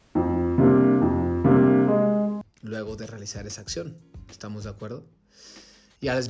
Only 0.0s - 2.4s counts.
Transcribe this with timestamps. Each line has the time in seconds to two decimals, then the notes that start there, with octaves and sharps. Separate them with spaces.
0.15 F2
0.58 C3 G3 A#3 D4
1.01 F2
1.44 C3 G3 A#3 D4
1.88 G#3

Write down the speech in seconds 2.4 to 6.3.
luego de realizar esa acción. ¿Estamos de acuerdo? Ya les